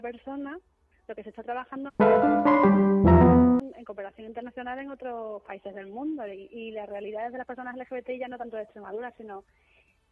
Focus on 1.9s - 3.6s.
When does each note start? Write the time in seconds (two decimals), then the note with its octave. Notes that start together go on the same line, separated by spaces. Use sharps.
2.00 G#3 A4 B4 E5 F5
2.22 D4 F5
2.45 D4 C#5 B5 C6
2.63 G3 G4
3.04 E2 E3 F3 E5 A#5
3.21 B3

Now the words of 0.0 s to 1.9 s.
persona lo que se está trabajando